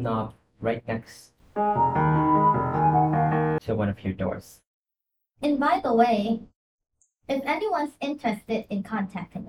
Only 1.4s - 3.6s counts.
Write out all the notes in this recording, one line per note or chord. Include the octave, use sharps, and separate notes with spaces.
G#3 G#5
F1 A#5
D#2 B5
D#3
G#3
F1
D#2 G#5
D#3 F#5
D#2 F5
D#2